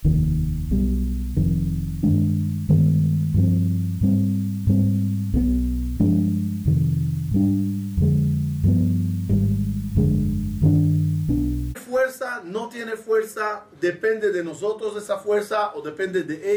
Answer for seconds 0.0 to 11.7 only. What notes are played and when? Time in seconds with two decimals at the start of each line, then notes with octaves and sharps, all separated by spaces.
0.04 F1 D#2 D#3
0.71 B1 B2 G3
1.37 F1 F2 D#3
2.03 G2 D#3 G#3 D4
2.69 G2 D#3 G#3 B3
3.34 G2 F3 C4
4.01 G#2 G3 C4
4.67 G#2 G3 C4
5.33 B1 B2 G3 B3
5.99 G2 F3 G#3 D4
6.66 F2 C3 D#3
7.31 G#2 G3 D4
7.97 F2 D3 G#3
8.64 G2 F3 B3
9.29 G#1 G#2 G3
9.95 G1 F2 D3 G#3
10.62 G2 D#3 B3 D4
11.28 B1 B2 B3 D4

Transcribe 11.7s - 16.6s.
fuerza, no tiene fuerza, depende de nosotros esa fuerza o depende de